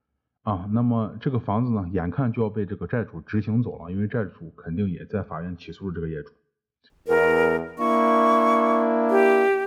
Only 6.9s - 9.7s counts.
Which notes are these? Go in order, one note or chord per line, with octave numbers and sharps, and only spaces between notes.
E2 A#4
A#3 D4 E4 C#6
G4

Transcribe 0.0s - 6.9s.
啊。那么这个房子呢，眼看就要被这个债主执行走了，因为债主肯定也在法院起诉了这个业主，